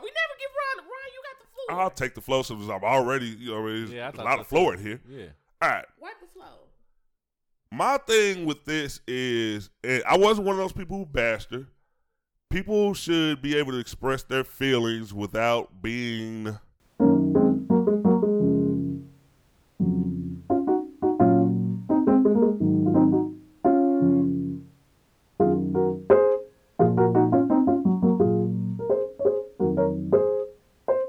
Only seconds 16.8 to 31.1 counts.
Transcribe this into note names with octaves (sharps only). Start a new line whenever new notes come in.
F#2 D#3 F#3 A#3 C#4
G#3 C4
F#3 A#3
G#3
F#3 A#3
G#3
F#2 C#3 F3
F2 C#3 F3 F#3
C#4 F4
D#4 F#4
D#4 F#4
A#2 F#3 C#4 F4
C4 D#4
G#3 C4
G#3
A#3
G#3
G#2 D#3 F#3
F4
C4 D#4
D#4 F#4
C#4 F4
F#2 C#3 F3
F#2 D#3 F#3 F4 G#4
F#4 A#4
G#4 C5
A#2 F3 F4 G#4
F#4 A#4
D#4 F#4
C#4 F4
C4 D#4
C#4 F4
F#3
F#3 A#3
A#2 F#3 F4 G#4
A#4
G#4 C5
C#5
G#4 C5
F2 D#3 F#3 F#4 A#4
A#4 C#5
G#4 C5
C5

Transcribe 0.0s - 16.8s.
We never give Ron. Ron, you got the floor. I'll take the flow since I'm already, you know, there's Yeah, I a thought lot so of floor in here. Yeah. All right. Wipe the floor. My thing with this is, and I wasn't one of those people who bashed her. People should be able to express their feelings without being